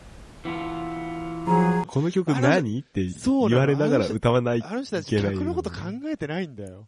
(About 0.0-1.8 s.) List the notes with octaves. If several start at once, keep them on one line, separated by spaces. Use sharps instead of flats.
E3 B3 F4
F3 F#3 G#4 A#5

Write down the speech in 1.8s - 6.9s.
この曲何？って言われながら歌わないとあの人たち。曲のこと考えてないんだよ。